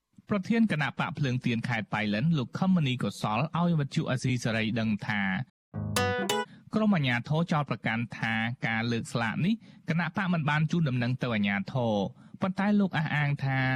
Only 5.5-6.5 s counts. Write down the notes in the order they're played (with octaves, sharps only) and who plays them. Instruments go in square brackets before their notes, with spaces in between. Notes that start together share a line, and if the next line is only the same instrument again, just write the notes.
[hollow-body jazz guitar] D#2 G#2
[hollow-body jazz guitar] G2 F#3 [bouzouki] B3
[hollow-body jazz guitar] G3 F4
[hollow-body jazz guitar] A3 G#4 [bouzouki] B4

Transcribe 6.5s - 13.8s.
ក្រមអាជ្ញាធរចោទប្រកាន់ថាការលើកស្លាកនេះគណៈបកមិនបានជូនដំណឹងទៅអាជ្ញាធរប៉ុន្តែលោកអះអាងថា